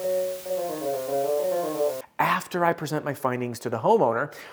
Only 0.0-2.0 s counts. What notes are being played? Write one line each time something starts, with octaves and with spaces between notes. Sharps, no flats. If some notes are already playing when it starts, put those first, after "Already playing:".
Already playing: F#3
F#3
F3
D#3
C#3
C3
C#3
D3
F#3
F3
D#3
D3
C3